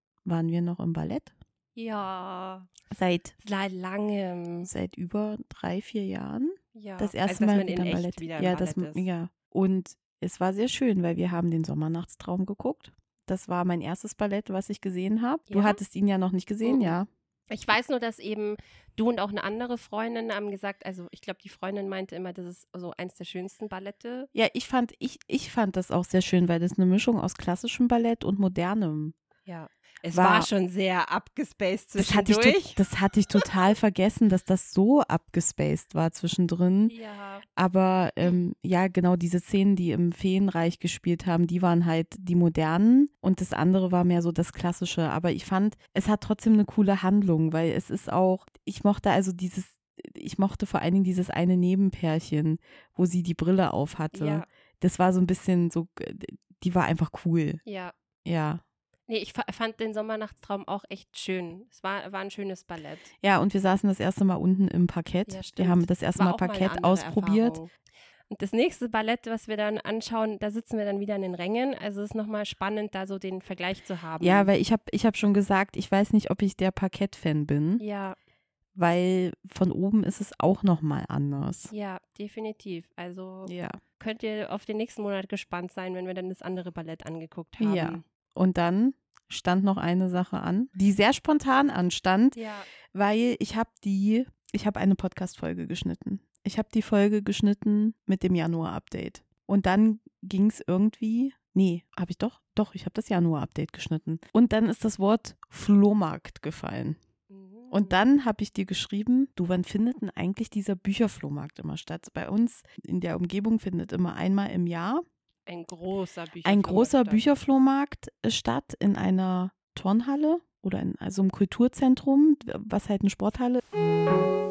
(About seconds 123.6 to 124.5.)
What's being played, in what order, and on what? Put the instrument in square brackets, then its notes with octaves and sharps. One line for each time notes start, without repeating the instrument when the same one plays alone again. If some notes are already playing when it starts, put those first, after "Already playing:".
[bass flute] E3 [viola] G#4
[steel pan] F#3 C#5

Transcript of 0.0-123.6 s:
waren wir noch im Ballett. ja, Seit, seit langem. seit über drei, vier Jahren. Ja. Das erste also, dass Mal man wieder in im echt Ballett. wieder im ja, Ballett das, ja. Und es war sehr schön, weil wir haben den Sommernachtstraum geguckt. Das war mein erstes Ballett, was ich gesehen habe. Du Ja? hattest ihn ja noch nicht gesehen, Mhm. ja. Ich weiß nur, dass eben du und auch eine andere Freundin haben gesagt, also ich glaube, die Freundin meinte immer, das ist so eins der schönsten Ballette. Ja, ich fand, ich, ich fand das auch sehr schön, weil das eine Mischung aus klassischem Ballett und modernem. Ja. Es War- war, schon sehr abgespaced Das hatte, ich, zwischendurch. das hatte ich total vergessen, dass das so abgespaced war zwischendrin. ja. Aber ähm, ja, genau diese Szenen, die im Feenreich gespielt haben, die waren halt die modernen und das andere war mehr so das klassische. Aber ich fand, es hat trotzdem eine coole Handlung, weil es ist auch, ich mochte also dieses, ich mochte vor allen Dingen dieses eine Nebenpärchen, wo sie die Brille auf hatte. Ja, Das war so ein bisschen so, die war einfach cool. ja. Ja. Nee, ich fa- fand den Sommernachtstraum auch echt schön. Es war, war ein schönes Ballett. Ja, und wir saßen das erste Mal unten im Parkett. Ja, wir haben das erste War Mal Parkett ausprobiert. Erfahrung. Und das nächste Ballett, was wir dann anschauen, da sitzen wir dann wieder in den Rängen. Also es ist nochmal spannend, da so den Vergleich zu haben. Ja, weil ich habe ich hab schon gesagt, ich weiß nicht, ob ich der Parkett-Fan bin, Ja, weil von oben ist es auch nochmal anders. ja, definitiv. Also Ja. könnt ihr auf den nächsten Monat gespannt sein, wenn wir dann das andere Ballett angeguckt haben. Ja. Und dann stand noch eine Sache an, die sehr spontan anstand, Ja. weil ich habe die, ich habe eine Podcast-Folge geschnitten. Ich habe die Folge geschnitten mit dem Januar-Update. Und dann ging es irgendwie, nee, habe ich doch, doch, ich habe das Januar-Update geschnitten. Und dann ist das Wort Flohmarkt gefallen. Mhm. Und dann habe ich dir geschrieben, du, wann findet denn eigentlich dieser Bücherflohmarkt immer statt? Bei uns in der Umgebung findet immer einmal im Jahr ein großer Bücherflohmarkt. ein großer statt. Bücherflohmarkt äh, statt in einer Turnhalle oder in also im Kulturzentrum, was halt eine Sporthalle